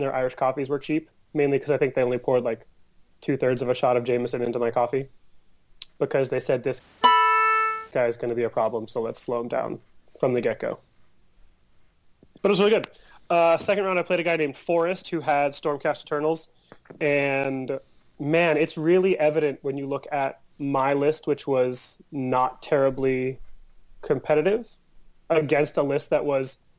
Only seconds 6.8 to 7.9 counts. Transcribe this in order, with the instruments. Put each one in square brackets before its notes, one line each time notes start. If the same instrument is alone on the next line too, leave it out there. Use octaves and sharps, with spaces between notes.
[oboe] A4 [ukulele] B5